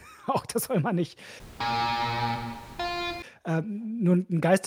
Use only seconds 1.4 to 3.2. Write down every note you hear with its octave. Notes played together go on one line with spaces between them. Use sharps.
A#2
F4